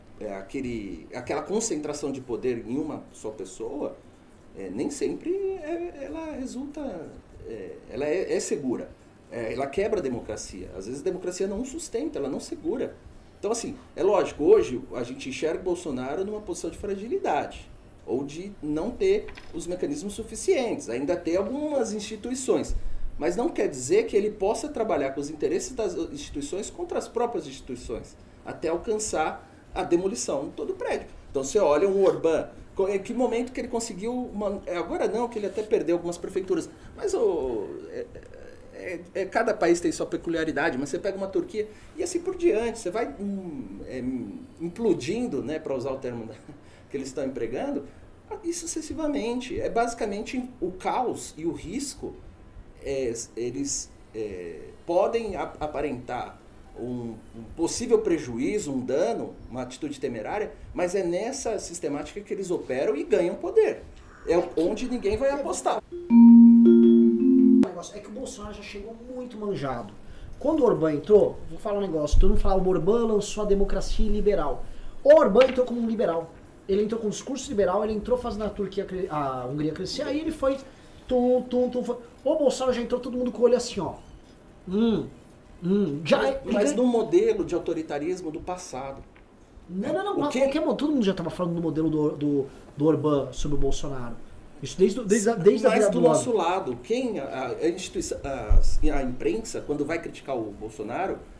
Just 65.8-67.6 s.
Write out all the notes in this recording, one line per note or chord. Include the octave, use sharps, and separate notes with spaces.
F4
A#3
A#3
A#3
F4
F4
A3
C4
A3